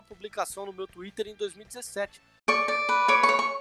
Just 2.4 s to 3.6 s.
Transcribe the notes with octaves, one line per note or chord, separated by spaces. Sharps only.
D5 C#6
D5
B4
C#5 D6
C#6
C#5
C#6